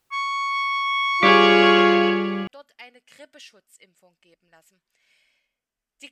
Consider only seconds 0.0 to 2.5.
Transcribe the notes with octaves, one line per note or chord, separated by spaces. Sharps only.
C#6
G3 F4 G#4 C#5 D6 B6